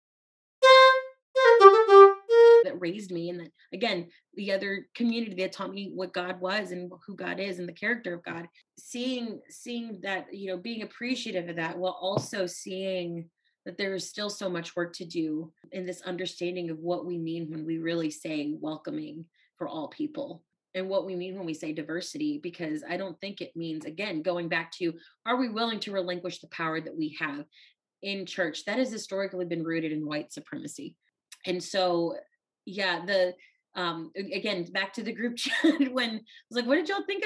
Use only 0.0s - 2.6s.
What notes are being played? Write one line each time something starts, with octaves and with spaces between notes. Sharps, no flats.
C5
C5
A#4
G4
A4
G4
A#4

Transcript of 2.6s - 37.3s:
that raised me and that again the other community that taught me what God was and who God is and the character of God seeing seeing that you know being appreciative of that while also seeing that there is still so much work to do in this understanding of what we mean when we really say welcoming for all people and what we mean when we say diversity because i don't think it means again going back to are we willing to relinquish the power that we have in church that has historically been rooted in white supremacy. And so yeah the um again back to the group chat when I was like what did y'all think